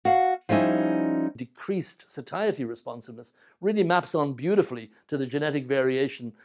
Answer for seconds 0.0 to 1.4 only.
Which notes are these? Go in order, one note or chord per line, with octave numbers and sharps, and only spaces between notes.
F#4 F5 F#5
F3 G3 C#4 D#4 E4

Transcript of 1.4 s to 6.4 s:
decreased satiety responsiveness really maps on beautifully to the genetic variation